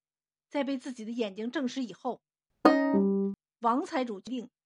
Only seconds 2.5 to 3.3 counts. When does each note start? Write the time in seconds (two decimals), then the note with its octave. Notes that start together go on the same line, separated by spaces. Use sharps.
2.65 C#4 D#4 D#5
2.93 G3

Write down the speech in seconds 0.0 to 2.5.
在被自己的眼睛证实以后，